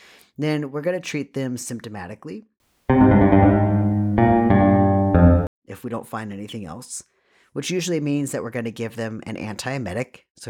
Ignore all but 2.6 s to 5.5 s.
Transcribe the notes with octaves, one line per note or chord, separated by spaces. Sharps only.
C3
G#2
G2
G2
G2
G#2
A#2
G2
F2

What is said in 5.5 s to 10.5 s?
if we don't find anything else, which usually means that we're going to give them an antiemetic. So